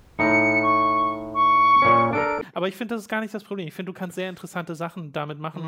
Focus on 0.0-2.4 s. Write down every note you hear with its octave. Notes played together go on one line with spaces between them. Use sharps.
A2 D#4 C#7
C#6
C#6
A#2 C#4
D4 A4 A#4 D7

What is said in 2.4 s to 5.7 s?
Aber ich finde, das ist gar nicht das Problem. Ich finde, du kannst sehr interessante Sachen damit machen mhm.